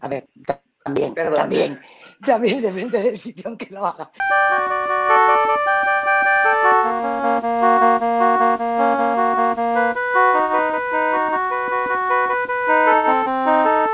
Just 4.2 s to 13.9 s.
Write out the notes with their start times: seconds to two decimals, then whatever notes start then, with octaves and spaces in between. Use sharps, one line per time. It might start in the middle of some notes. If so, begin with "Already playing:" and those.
Already playing: G5
4.31 D5
4.50 F#4
4.70 D5
4.89 F#4
5.09 A4
5.28 D5
5.48 D5
5.67 G5
5.86 D5
6.06 G5
6.26 D5
6.45 A4
6.64 F#4
6.84 A#3
7.03 C#4
7.23 A#3
7.42 A#3
7.62 F#4
7.81 A#3
8.00 A#3
8.20 F#4
8.40 A#3
8.59 A#3
8.79 C#4
8.98 A#3
9.17 F#4
9.37 A#3
9.57 A#3
9.75 B4
9.95 B4
10.15 F#4
10.34 D#4
10.53 B4
10.73 B4
10.92 D#4
11.12 F#4
11.32 F#4
11.51 B4
11.71 F#4
11.89 F#4
12.10 B4
12.29 B4
12.48 B4
12.68 D#4
12.87 A4
13.07 C4
13.26 C4
13.46 D#4
13.65 A4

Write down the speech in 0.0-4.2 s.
A ver, también, también. También depende del sitio en que lo haga.